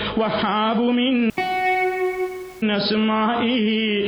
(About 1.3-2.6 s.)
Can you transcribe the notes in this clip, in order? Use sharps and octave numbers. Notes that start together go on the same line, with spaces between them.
F#4